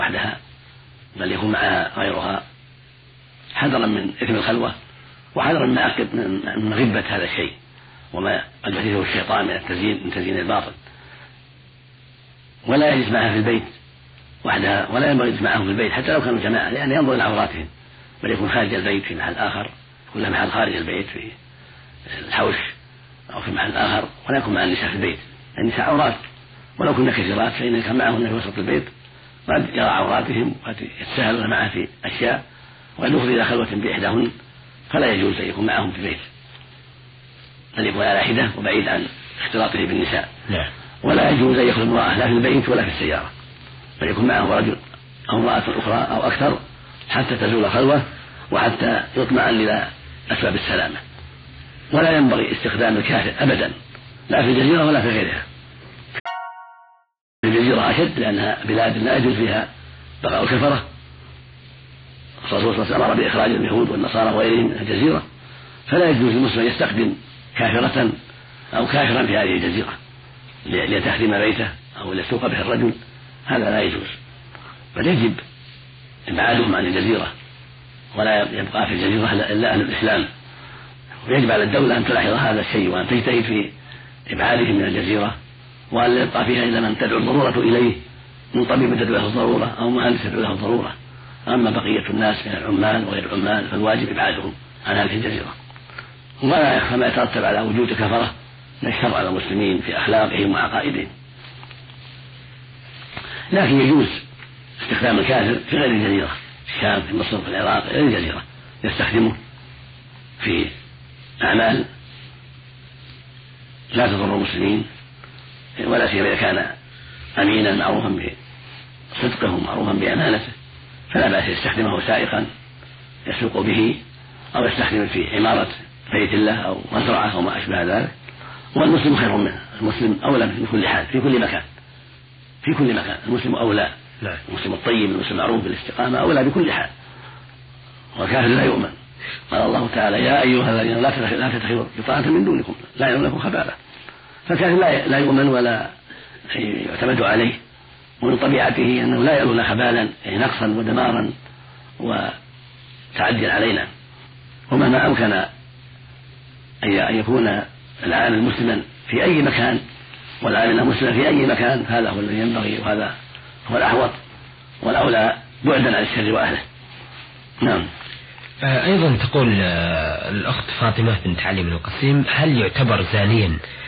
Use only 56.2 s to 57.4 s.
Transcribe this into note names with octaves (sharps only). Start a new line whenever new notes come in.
F5 F#5 A#5 C#6 F6 F#6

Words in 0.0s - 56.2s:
وحدها بل يكون معها غيرها. حذرا من إثم الخلوة. وحذرا من من غبة هذا الشيء. وما قد يحدثه الشيطان من التزيين من تزيين الباطل. ولا يجلس معها في البيت وحدها ولا ينبغي يجلس معهم في البيت حتى لو كانوا جماعة لأن ينظر إلى عوراتهم. بل يكون خارج البيت في محل آخر له محل خارج البيت في الحوش أو في محل آخر ولا يكون مع النساء في البيت. النساء عورات. ولو كنا كثيرات فإن كان معهن في وسط البيت قد يرى عوراتهم وقد يتساهلون معه في أشياء وقد يفضي إلى خلوة بإحداهن. فلا يجوز أن يكون معهم في البيت. بل يكون على حدة وبعيد عن اختلاطه بالنساء. نعم ولا يجوز أن يخلو امرأة لا في البيت ولا في السيارة. بل يكون معه رجل أو امرأة أخرى أو أكثر حتى تزول الخلوة وحتى يطمئن إلى أسباب السلامة. ولا ينبغي استخدام الكافر أبدا لا في الجزيرة ولا في غيرها. في